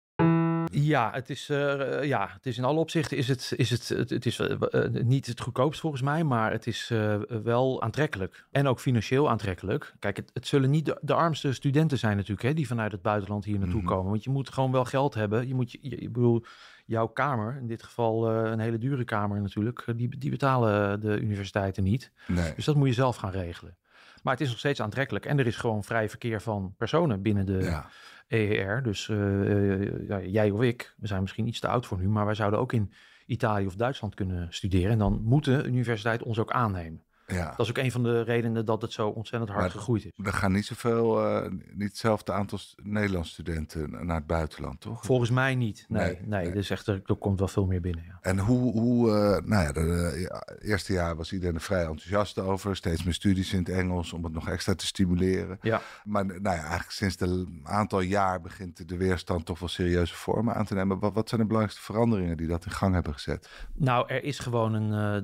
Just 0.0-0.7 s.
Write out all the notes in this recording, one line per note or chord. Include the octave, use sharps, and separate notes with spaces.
E3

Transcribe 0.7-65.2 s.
Ja, het is, uh, ja, het is in alle opzichten is het, is het, het, het is uh, niet het goedkoopst volgens mij, maar het is wel aantrekkelijk. En ook financieel aantrekkelijk. Kijk, het, het zullen niet de, de, armste studenten zijn natuurlijk, hè, die vanuit het buitenland hier naartoe mm -hmm. komen. Want je moet gewoon wel geld hebben. Je moet, je, je, ik bedoel, jouw kamer, in dit geval uh, een hele dure kamer natuurlijk, die, die betalen de universiteiten niet. Nee. Dus dat moet je zelf gaan regelen. Maar het is nog steeds aantrekkelijk. En er is gewoon vrij verkeer van personen binnen de Ja. EER. Dus eh, eh, ja, jij of ik, we zijn misschien iets te oud voor nu, maar wij zouden ook in Italië of Duitsland kunnen studeren. En dan moet de universiteit ons ook aannemen. Ja. Dat is ook een van de redenen dat het zo ontzettend hard Maar- gegroeid is. Er gaan niet zoveel, eh, niet hetzelfde aantal Nederlandse studenten naar het buitenland, toch? Volgens mij niet. Nee, Nee, nee, nee. Dus echt, er, er komt wel veel meer binnen. Ja. En hoe, hoe eh, nou ja, de, de- ja, eerste jaar was iedereen er vrij enthousiast over. Steeds meer studies in het Engels om het nog extra te stimuleren. Ja. Maar nou ja, eigenlijk sinds een aantal jaar begint de weerstand toch wel serieuze vormen aan te nemen. Wat, wat zijn de belangrijkste veranderingen die dat in gang hebben gezet? Nou, er is gewoon een.